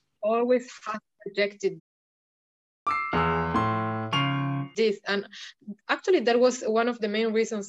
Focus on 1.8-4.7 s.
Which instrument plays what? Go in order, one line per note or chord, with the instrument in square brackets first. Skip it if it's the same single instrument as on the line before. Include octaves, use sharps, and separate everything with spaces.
[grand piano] D6 E6 C7
[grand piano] E2 G#4 E6 [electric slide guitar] F3
[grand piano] A2 C6
[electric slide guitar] C#3 F3 [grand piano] C#6 C7 F7